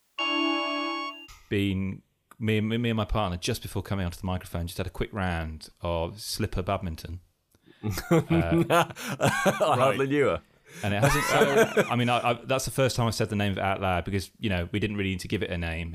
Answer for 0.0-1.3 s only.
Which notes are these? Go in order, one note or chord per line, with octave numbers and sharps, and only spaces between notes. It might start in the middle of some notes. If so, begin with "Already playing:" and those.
D4 E4 G#5 C#6 F7